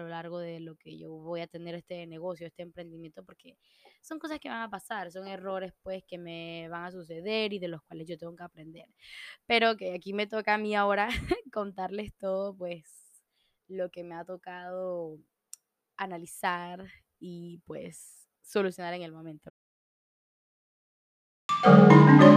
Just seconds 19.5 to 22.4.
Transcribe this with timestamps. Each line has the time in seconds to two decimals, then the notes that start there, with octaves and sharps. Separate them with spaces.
21.49 D6
21.63 D3 F#3 G#3 A#4 C5 F#5
21.79 D3
21.90 D3 D#4 E4 C6
22.07 C4 D4
22.19 G#3 F#4 C#5 D5 C6